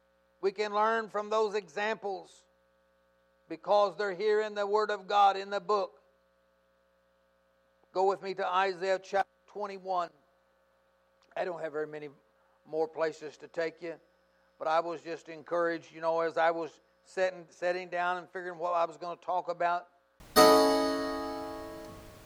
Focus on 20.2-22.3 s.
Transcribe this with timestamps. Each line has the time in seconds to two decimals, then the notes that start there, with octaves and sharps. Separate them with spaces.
20.36 C#4 E4 A4 D#5 F#5